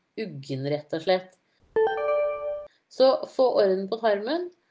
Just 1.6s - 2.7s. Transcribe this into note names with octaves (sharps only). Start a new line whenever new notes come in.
A4
G5
D5
D5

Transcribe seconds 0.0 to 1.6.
uggen, rett og slett.